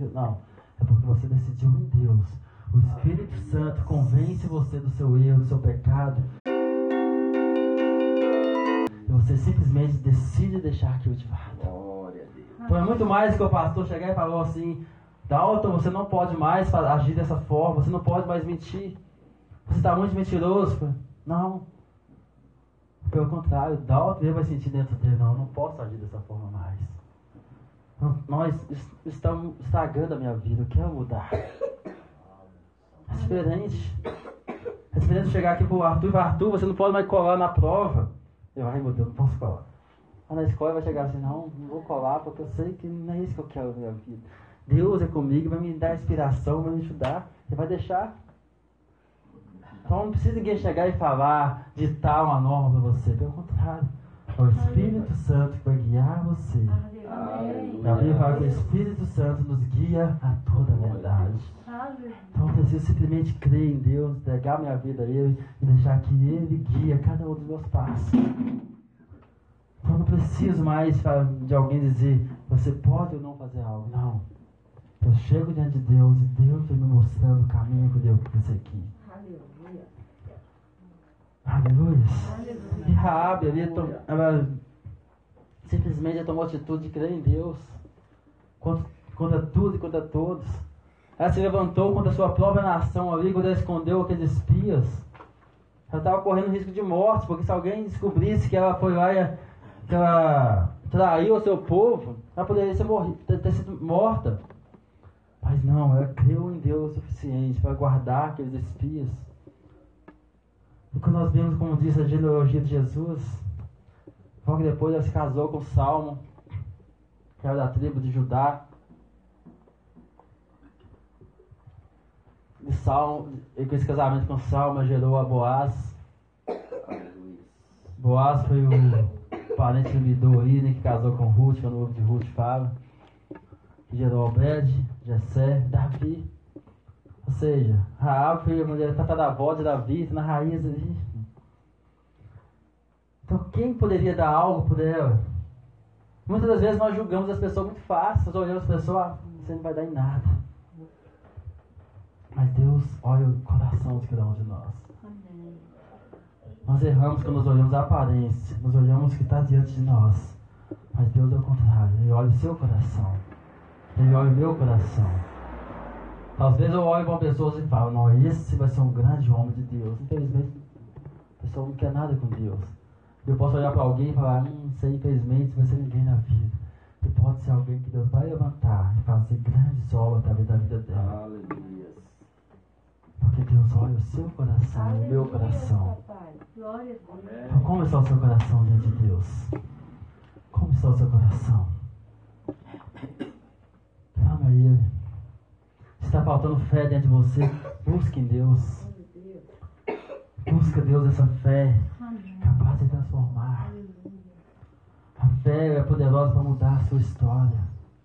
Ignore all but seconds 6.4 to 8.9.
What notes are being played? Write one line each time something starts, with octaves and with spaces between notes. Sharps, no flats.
C4 E4 G4 C5
C4 E4 G4
C4 E4 G4 C5
C5
C4 E4 G4 C5
C5
C5
C4 E4 A4 B4
E5
E5
B5
C4 E4 A4 C6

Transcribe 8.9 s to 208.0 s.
E você simplesmente decide deixar aquilo de lado. Então é muito mais que o pastor chegar e falar assim: Dalton, você não pode mais agir dessa forma, você não pode mais mentir. Você está muito mentiroso. Não. Pelo contrário, Dalton vai sentir dentro dele: Não, eu não posso agir dessa forma mais. Nós es- estamos estragando a minha vida, eu quero mudar. É diferente. É diferente chegar aqui pro Arthur e Arthur, você não pode mais colar na prova. Eu, ai meu Deus, não posso colar. Na escola vai chegar assim, não, não vou colar porque eu sei que não é isso que eu quero na minha vida. Deus é comigo, vai me dar inspiração, vai me ajudar, e vai deixar. Então não precisa ninguém chegar e falar, ditar uma norma para você, pelo contrário. É o Espírito Santo que vai guiar você. A Bíblia fala que o Espírito Santo nos guia a toda a verdade. Então eu preciso simplesmente crer em Deus, entregar minha vida a Ele e deixar que Ele guia cada um dos meus passos. Então eu não preciso mais de alguém dizer, você pode ou não fazer algo. Não. Eu chego diante de Deus e Deus vai me mostrando o caminho que eu devo seguir. Aleluia. Aleluia. E Raabe ali, to- ela simplesmente tomou a atitude de crer em Deus. Contra, contra tudo e contra todos. Ela se levantou contra a sua própria nação ali, quando ela escondeu aqueles espias. Ela estava correndo risco de morte, porque se alguém descobrisse que ela foi lá e que ela traiu o seu povo, ela poderia ser morri, ter, ter sido morta. Mas não, ela creu em Deus o suficiente para guardar aqueles espias. E quando nós vemos, como diz a genealogia de Jesus, logo depois ela se casou com Salmo, que era da tribo de Judá. De Salmo, e com esse casamento com Salmo, gerou a Boaz. Boaz foi o parente que lidou aí, né, que casou com Ruth, quando o livro de Ruth fala. Que gerou Obed, Jessé, Davi. Ou seja, Raab foi a mulher tataravó de Davi, na raiz ali. Então quem poderia dar algo por ela? Muitas das vezes nós julgamos as pessoas muito fácil, nós olhamos as pessoas, ah, você não vai dar em nada. Mas Deus olha o coração de cada um de nós. Amém. Nós erramos quando nós olhamos a aparência, nós olhamos o que está diante de nós. Mas Deus é o contrário, Ele olha o seu coração. Ele olha o meu coração. Às vezes eu olho para pessoas e falo, não, esse vai ser um grande homem de Deus. Infelizmente, a pessoa não quer nada com Deus. Eu posso olhar para alguém e falar, hum, isso aí infelizmente vai ser ninguém na vida. E pode ser alguém que Deus vai levantar e fazer grandes obras através da vida dela. Aleluia. Porque Deus olha o seu coração, o meu Aleluia, coração. papai. Glória a Deus. Então, como está o seu coração diante de Deus? Como só o seu coração. Clama a Ele. Se está faltando fé dentro de você, busque em Deus. Busca Deus essa fé capaz de transformar. A fé é poderosa para mudar a sua história.